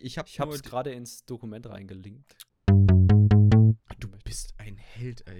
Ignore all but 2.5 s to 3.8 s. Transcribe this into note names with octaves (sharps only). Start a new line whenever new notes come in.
G2
F#2
G#2
G#2
A2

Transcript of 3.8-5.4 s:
Du bist ein Held, ey.